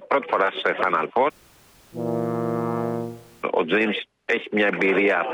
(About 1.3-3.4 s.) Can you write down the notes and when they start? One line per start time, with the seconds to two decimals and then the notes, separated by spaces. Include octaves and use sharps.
1.95 A#2 E3